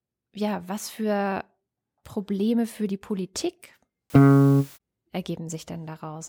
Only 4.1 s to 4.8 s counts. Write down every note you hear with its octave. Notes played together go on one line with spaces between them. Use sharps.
C#3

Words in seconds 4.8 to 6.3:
ergeben sich denn daraus?